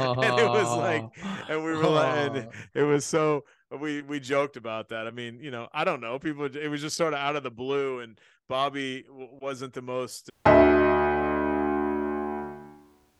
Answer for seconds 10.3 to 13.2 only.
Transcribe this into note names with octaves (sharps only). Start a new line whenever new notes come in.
D2 D#5 E5